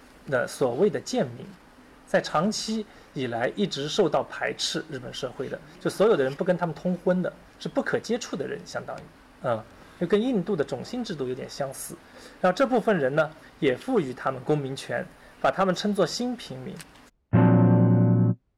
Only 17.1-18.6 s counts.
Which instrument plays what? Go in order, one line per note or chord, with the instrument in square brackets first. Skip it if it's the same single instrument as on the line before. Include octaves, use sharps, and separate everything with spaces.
[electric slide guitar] A#2 F3 F#3 C4 D4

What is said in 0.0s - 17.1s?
的所谓的贱民，在长期以来一直受到排斥，日本社会的就所有的人不跟他们通婚的，是不可接触的人，相当于，嗯，就跟印度的种姓制度有点相似。然后这部分人呢，也赋予他们公民权，把他们称作新平民。